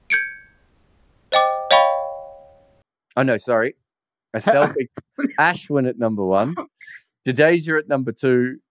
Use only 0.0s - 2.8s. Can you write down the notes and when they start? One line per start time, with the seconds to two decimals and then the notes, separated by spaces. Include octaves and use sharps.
0.10 G6 G#6 C#7 D7
1.32 C5 D#5 G5 D6
1.71 C#5 D#5 F5 G5 B5 C#6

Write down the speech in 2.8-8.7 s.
Oh no, sorry. Estelle Ashwin at number one. Jadeja at number two.